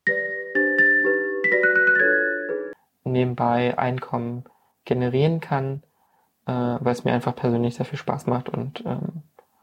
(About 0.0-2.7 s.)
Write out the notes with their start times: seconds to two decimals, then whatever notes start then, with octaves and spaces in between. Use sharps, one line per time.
0.07 G4 B4 D5 A#6
0.55 D4 G4 C5 A6
0.78 A6
1.03 D#4 G4 B4
1.44 B6
1.52 F#4 B4 D5 A#6
1.63 F#6
1.76 F#6
1.87 F#6
1.95 A6
1.99 D4 F4 A4 C#5 G#6
2.49 D#4 G#4 B4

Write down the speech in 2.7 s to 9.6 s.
nebenbei Einkommen generieren kann, äh, weil es mir einfach persönlich sehr viel Spaß macht und ähm,